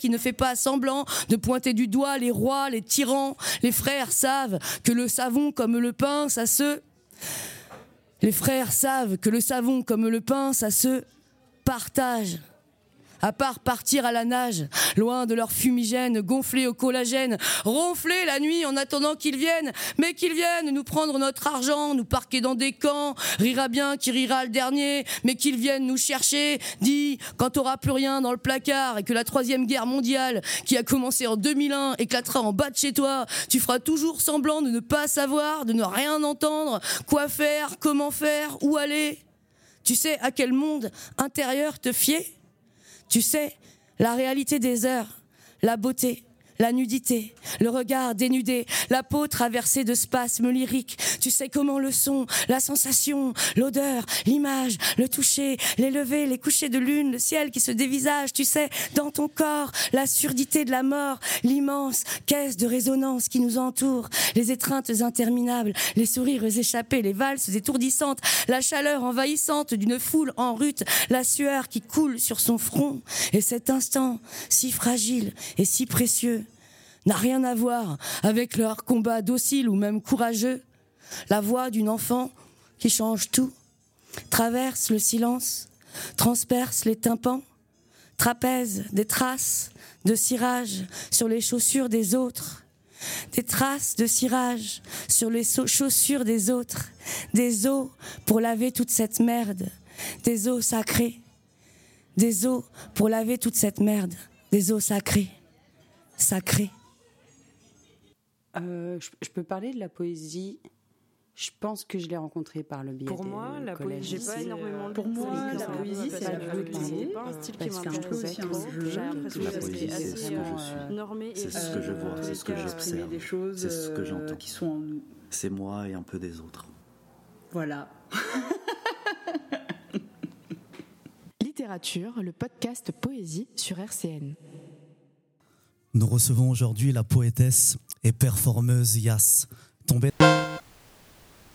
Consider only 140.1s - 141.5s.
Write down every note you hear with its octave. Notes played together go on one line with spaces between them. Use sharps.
D#3 C5 F5